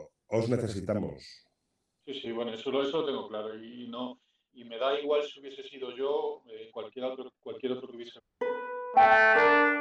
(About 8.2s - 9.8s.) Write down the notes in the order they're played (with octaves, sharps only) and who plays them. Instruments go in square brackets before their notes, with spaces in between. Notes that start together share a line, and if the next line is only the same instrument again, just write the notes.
[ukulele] B4
[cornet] A3 [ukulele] G5
[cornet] D4 [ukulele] A#4